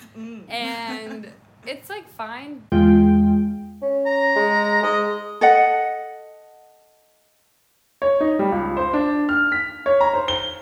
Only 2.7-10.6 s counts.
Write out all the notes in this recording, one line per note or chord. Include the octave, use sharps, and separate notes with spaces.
E2 G#3 F4 G5
C#4
A#5
G#3
G#3 D#5
A4 D#5 F#5
C#5
D#4
G3
C#2
C5
D4
F6
B6
C#5
A#5
C5
G7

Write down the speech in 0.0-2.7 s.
Mm. And it's like fine,